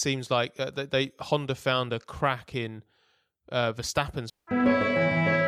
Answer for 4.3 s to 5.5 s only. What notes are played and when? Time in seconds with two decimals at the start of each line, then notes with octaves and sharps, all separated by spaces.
4.50 B3 E4
4.66 C#5
4.81 C#5
4.96 E3
5.11 E3
5.26 C#5